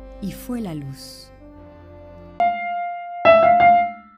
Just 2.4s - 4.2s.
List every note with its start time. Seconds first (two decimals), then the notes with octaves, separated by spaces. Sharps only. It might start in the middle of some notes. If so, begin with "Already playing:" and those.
Already playing: F5
3.25 E5
3.43 F5
3.60 F5